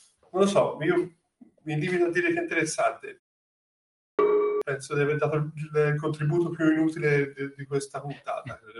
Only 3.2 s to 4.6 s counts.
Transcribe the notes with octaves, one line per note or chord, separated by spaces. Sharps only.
G#4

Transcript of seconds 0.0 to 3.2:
Non lo so, io mi invito a dire che è interessante.